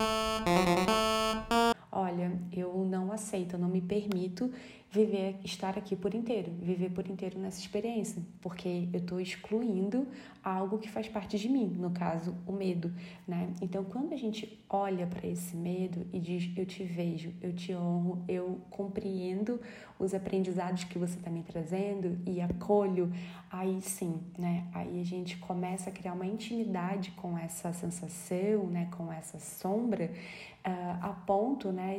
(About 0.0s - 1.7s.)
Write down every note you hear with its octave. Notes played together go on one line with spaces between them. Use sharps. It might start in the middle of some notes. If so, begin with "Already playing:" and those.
Already playing: A3
F3
F#3
F3
F#3
A3
A#3